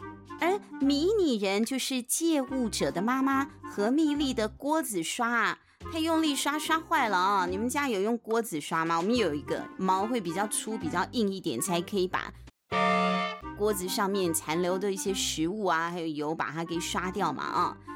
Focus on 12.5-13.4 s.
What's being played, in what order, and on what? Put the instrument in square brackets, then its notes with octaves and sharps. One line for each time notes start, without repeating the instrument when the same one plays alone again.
[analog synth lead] F#3 [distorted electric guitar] A4 A#5 [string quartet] D#5 D6 [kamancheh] F5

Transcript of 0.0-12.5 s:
而迷你人就是借物者的妈妈何蜜丽的锅子刷啊。太用力刷，刷坏了啊！你们家有用锅子刷吗？我们有一个毛会比较粗、比较硬一点，才可以把